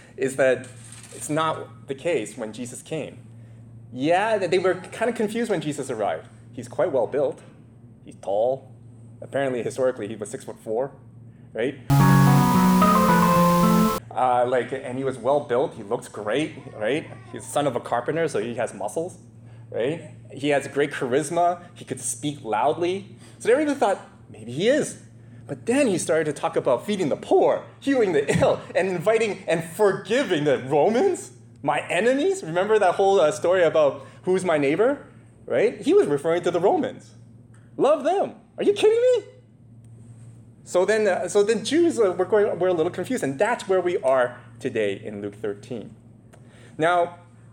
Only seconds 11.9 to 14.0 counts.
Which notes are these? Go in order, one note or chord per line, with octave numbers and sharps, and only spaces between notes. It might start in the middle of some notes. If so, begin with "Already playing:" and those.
Already playing: C#3
F#3
B3
F#3
A3 D#5
C5
F3 B4
C5
F3
A3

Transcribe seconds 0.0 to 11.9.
is that it's not the case when Jesus came. Yeah, they were kind of confused when Jesus arrived. He's quite well built. He's tall. Apparently, historically, he was six foot four, right?